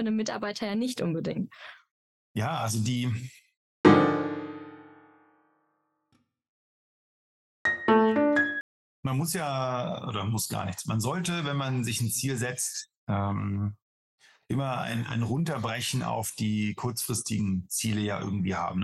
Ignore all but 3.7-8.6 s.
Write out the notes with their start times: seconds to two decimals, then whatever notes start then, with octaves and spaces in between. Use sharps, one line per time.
3.85 G#2 D3 D#3 F3
7.65 A#6
7.88 A3
8.16 D4
8.36 G#6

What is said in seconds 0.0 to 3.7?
einen Mitarbeiter ja nicht unbedingt. Ja, also die,